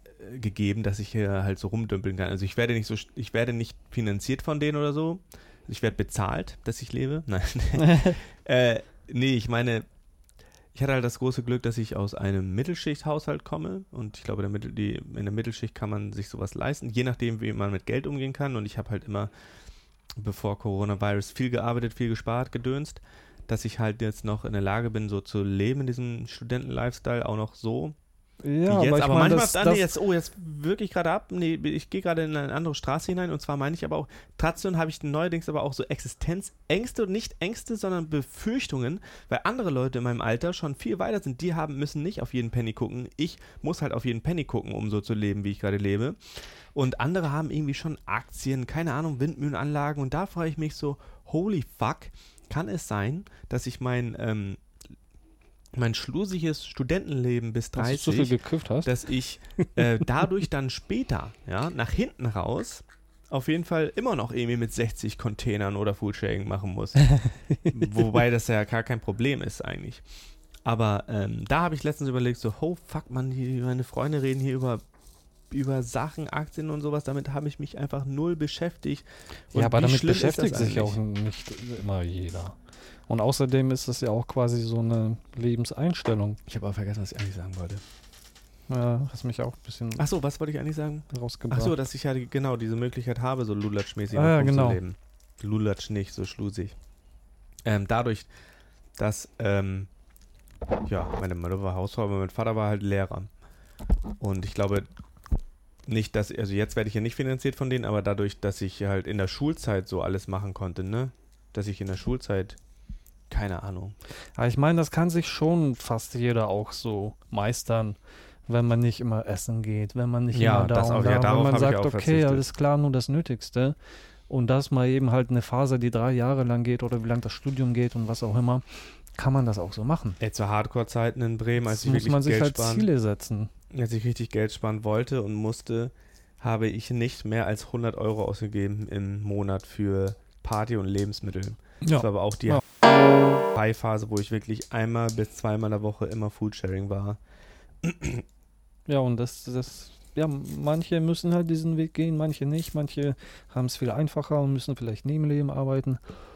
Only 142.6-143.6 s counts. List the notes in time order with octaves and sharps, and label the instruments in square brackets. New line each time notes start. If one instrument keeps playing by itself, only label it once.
[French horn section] C#3 [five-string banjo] E3 G3 A#3 D4